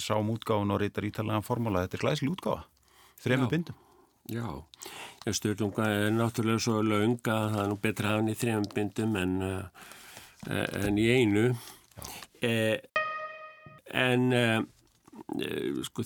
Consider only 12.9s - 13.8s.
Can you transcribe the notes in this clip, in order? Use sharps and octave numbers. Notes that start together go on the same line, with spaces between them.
D#5